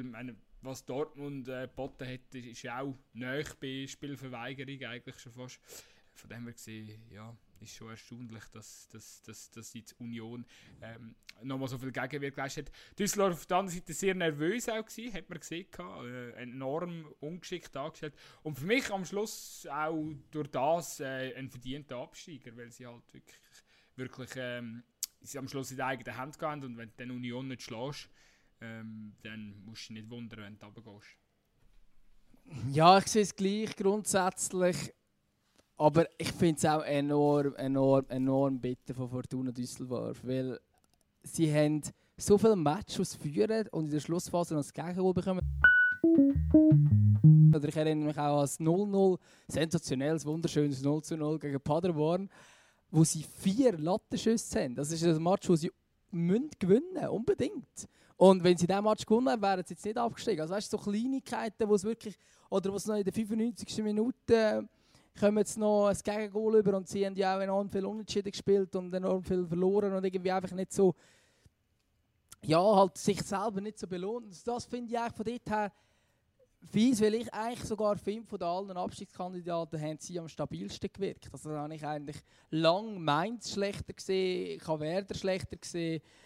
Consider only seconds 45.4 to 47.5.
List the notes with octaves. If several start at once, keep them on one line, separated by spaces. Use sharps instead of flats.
C#2
F#6
E4
C#4
D#2
D#4
D3
G#2
D#3